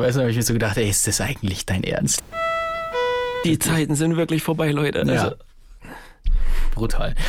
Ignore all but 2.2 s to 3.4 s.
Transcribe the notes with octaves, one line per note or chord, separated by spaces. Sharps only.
E5
B4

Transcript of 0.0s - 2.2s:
weißt du, habe ich mir so gedacht, ey, ist das eigentlich dein Ernst?